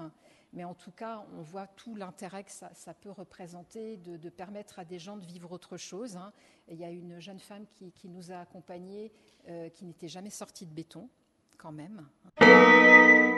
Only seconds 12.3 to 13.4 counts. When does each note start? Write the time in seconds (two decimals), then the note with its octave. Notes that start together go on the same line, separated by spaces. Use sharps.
12.41 F#3 A#3 B3 D#4 A4 B4 B6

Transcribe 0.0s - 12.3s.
Hein. Mais en tout cas, on voit tout l'intérêt que ça, peut représenter de, permettre à des gens de vivre autre chose. il y a une jeune femme qui, nous a accompagnés, euh, qui n'était jamais sortie de béton, quand même.